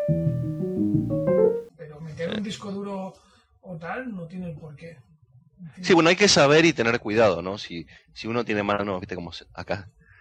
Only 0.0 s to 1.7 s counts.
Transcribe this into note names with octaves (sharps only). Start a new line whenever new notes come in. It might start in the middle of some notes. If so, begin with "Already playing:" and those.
Already playing: D5
E2
E1
D#3
F#3
G#2
A#1
D#3 C#5
F#3 C5
A4
A#4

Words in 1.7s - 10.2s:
Pero meter un disco duro o tal no tiene el porqué. Sí, bueno, hay que saber y tener cuidado, ¿no? Si, si uno tiene manos, viste como acá